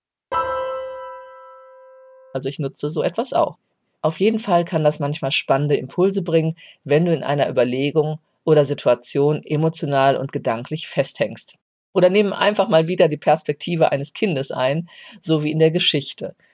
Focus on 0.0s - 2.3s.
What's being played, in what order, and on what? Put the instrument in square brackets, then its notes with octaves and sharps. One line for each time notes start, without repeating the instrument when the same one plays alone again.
[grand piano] C5 B5 E6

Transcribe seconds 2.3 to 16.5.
Also ich nutze so etwas auch. Auf jeden Fall kann das manchmal spannende Impulse bringen, wenn du in einer Überlegung oder Situation emotional und gedanklich festhängst. Oder nehmen einfach mal wieder die Perspektive eines Kindes ein, so wie in der Geschichte.